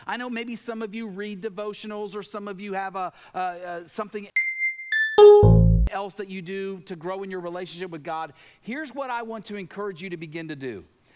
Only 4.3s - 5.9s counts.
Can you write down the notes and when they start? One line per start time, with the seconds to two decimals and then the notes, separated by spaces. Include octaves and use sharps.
4.36 C7
4.92 A6
5.18 G#4
5.43 A1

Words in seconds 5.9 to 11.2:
else that you do to grow in your relationship with God. Here's what I want to encourage you to begin to do.